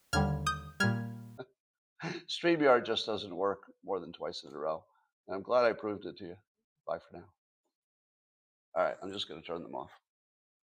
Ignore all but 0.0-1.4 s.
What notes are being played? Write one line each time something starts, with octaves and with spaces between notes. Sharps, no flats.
D#2 D3 G3 F6 G#6
D#6 G6
A#2 G3 F6 G#6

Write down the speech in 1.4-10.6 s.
StreamYard just doesn't work more than twice in a row. And I'm glad I proved it to you. Bye for now. All right, I'm just going to turn them off.